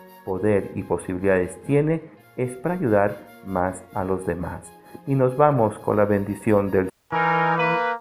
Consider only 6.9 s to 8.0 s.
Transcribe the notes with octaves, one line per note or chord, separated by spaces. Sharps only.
E3 D#4 A#4 G#5
A#3 B4